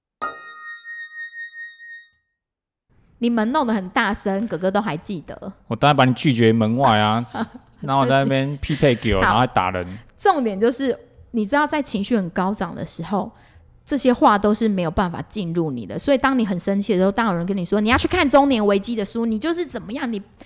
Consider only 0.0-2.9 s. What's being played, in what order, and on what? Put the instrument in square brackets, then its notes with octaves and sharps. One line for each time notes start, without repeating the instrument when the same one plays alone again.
[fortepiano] D#6 F6 [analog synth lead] A#6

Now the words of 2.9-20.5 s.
你门弄得很大声，哥哥都还记得。我当然把你拒绝门外啊，然后我在那边匹配给我，然后还打人。重点就是，你知道，在情绪很高涨的时候。这些话都是没有办法进入你的，所以当你很生气的时候，当有人跟你说你要去看中年危机的书，你就是怎么样，你